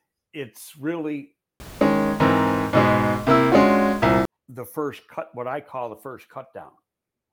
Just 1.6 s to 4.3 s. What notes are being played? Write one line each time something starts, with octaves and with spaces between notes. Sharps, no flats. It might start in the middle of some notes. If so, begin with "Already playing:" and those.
D#3 G#3 C#4
G#2 E3 C4 A#4
G#2 B2 G#3
C3 A#3 E4 E6
G#3 C#4 D4 F4 F#4
C2 A#2